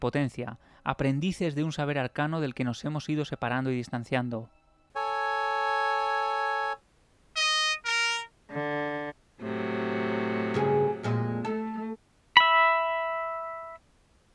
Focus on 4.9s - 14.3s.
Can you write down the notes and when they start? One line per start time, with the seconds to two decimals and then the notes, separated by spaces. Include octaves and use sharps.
4.96 A4 C#5 G#5
7.37 D#5
7.85 A#4
8.51 D3
9.39 A2 C3 F#3
10.54 G2 C#3 G#4
11.03 F2 A#2 G#3
11.45 A3 A4
12.37 E5 B5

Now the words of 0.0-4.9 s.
potencia, aprendices de un saber arcano del que nos hemos ido separando y distanciando.